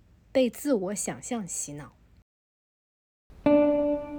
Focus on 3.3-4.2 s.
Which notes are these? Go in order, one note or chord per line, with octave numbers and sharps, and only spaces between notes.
D4